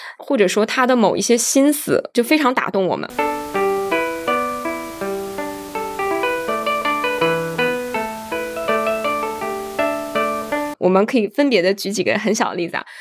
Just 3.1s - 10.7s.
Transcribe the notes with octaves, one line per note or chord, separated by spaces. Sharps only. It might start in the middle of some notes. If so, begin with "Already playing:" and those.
Already playing: B3
D4 A4
G3 G4
E4 B4
B3 D5
E4
G3
D4
G3 A4
G4
E4
B4
A3 D5
D5
D4 D5
B4
E3 B4
B3 B4
A3 A4
E4 B4
E5
A3 D5
E5
D4 D5
A4
A3 G4
D4 E5
A3 D5
D4